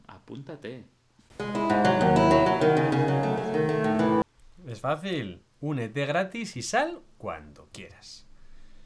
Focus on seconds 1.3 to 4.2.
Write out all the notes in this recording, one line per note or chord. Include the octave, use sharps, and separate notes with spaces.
G#3
E4
G#2
F#3
D#2
E4
F#3
F#3
D#3
C#3
C#3
F#3
A3
A3
D#3
A3
A2
E3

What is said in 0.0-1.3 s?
Apúntate.